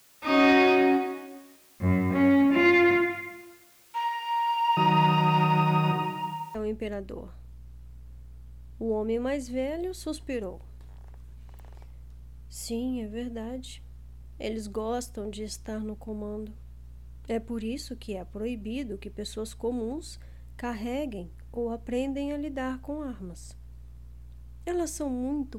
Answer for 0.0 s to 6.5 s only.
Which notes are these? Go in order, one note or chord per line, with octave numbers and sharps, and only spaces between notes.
C#4 D#4 F#4 D#5
F#2
C#4
F4
A#5
D#3 F#3 D#6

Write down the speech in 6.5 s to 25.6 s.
ao imperador. O homem mais velho suspirou. Sim, é verdade. Eles gostam de estar no comando. É por isso que é proibido que pessoas comuns carreguem ou aprendem a lidar com armas. Elas são muito